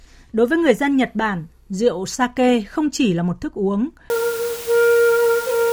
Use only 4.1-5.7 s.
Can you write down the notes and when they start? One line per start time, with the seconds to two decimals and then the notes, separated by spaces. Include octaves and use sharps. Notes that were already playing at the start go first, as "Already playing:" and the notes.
Already playing: A#4
4.67 A#4
5.46 C5
5.50 A#4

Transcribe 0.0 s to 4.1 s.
đối với người dân Nhật Bản, rượu sake không chỉ là một thức uống